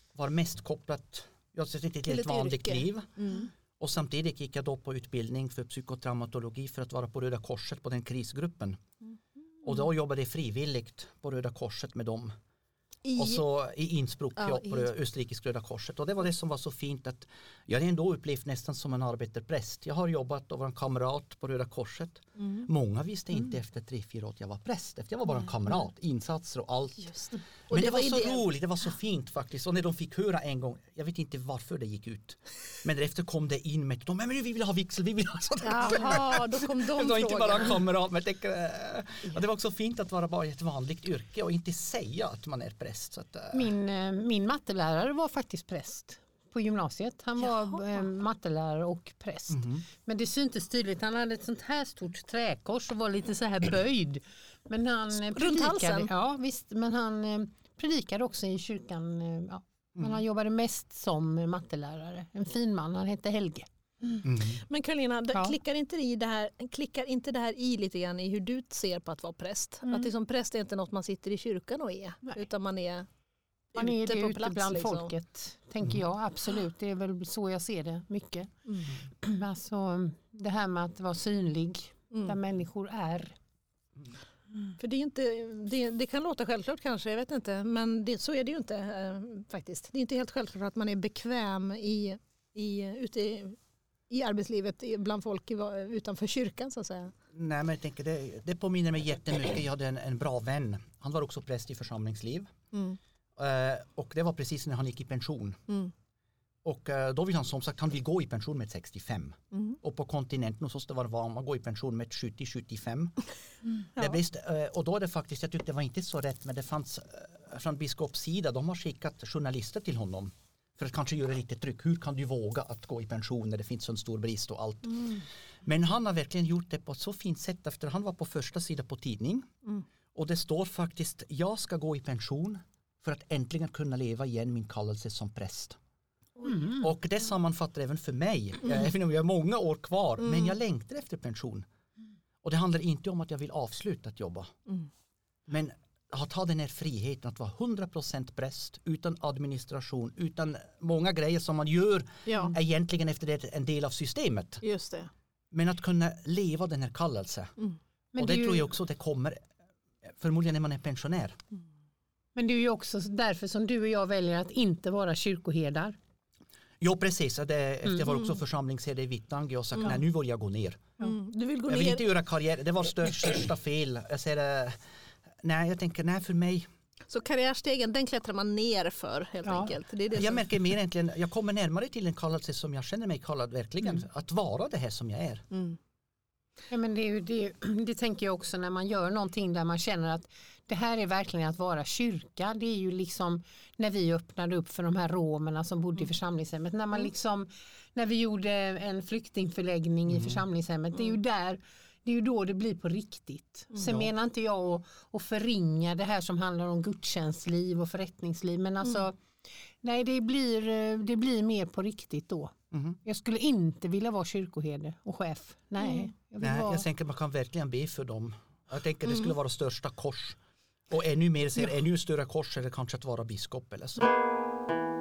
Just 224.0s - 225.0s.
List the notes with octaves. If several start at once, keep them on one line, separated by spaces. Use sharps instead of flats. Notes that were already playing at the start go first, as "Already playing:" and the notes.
A#3 B3 D#4 G#4
E3